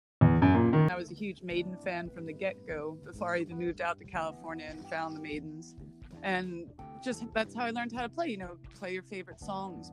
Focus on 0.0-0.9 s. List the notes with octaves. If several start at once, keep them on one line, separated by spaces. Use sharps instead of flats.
E2
F#2
A#2
D#3